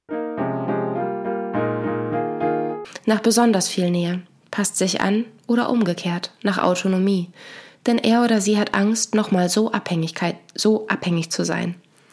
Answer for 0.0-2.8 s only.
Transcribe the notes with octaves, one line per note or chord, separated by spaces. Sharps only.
A#3 D#4 A#4
C3 F3 G#3 C#4 G4
C3 F3 G#3 C#4 G4
G3 A#3 F4
G3 A#3 F4
A#2 G#3 D#4 A#4
A#2 G#3 D#4 A#4
D#3 A#3 F4 G#4
D#3 A#3 F4 G#4
G#4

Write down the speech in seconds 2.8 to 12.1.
nach besonders viel Nähe, passt sich an oder umgekehrt nach Autonomie, denn er oder sie hat Angst, nochmal so Abhängigkeit, so abhängig zu sein.